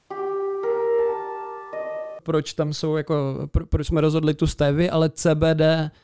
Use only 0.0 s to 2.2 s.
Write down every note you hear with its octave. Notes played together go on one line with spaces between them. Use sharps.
G4
A#4
A5
D#5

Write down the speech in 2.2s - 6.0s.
proč tam jsou jako, pro, proč jsme rozhodli tu Stevie, ale CBD